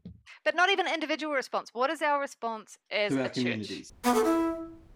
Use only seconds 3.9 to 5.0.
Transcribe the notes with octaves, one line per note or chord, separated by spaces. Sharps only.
B3
A4
E4